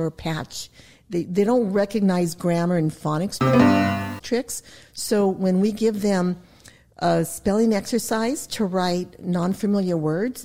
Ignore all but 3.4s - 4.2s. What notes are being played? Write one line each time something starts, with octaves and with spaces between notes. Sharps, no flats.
C3
C4
B3
G2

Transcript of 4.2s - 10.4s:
tricks. So when we give them a spelling exercise to write non-familiar words,